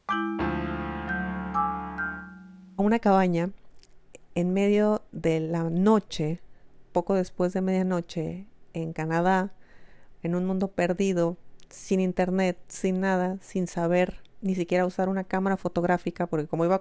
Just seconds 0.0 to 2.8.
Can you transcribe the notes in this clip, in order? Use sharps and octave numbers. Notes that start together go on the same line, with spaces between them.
G#3 E4 D6 G6
D2 F3 A3
F#3 G6
G#5 D6 E6
F6 G6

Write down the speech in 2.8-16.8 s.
una cabaña en medio de la noche, poco después de medianoche, en Canadá, en un mundo perdido, sin internet, sin nada, sin saber ni siquiera usar una cámara fotográfica, porque como iba